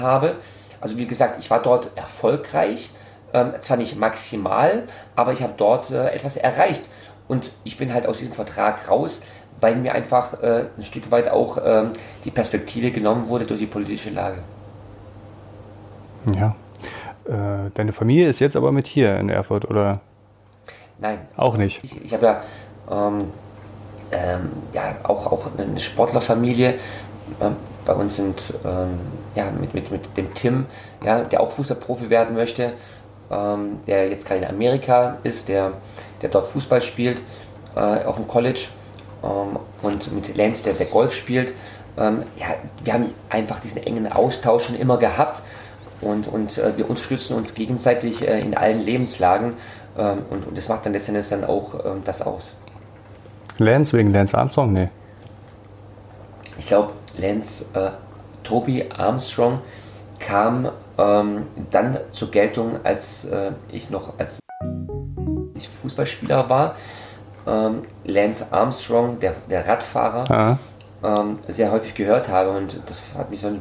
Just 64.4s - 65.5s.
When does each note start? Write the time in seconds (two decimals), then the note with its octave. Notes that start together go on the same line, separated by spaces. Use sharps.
64.49 F#5
64.61 F#2 D#3 F#3 B3 D#5
64.89 G#1 F#2 C#3 G#4
65.17 D#2 C#3 F#3 F#4
65.27 D#4
65.37 F#4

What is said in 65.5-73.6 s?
ich Fußballspieler war. Ähm, Lance Armstrong, der, der Radfahrer, ähm, sehr häufig gehört habe und das hat mich so ein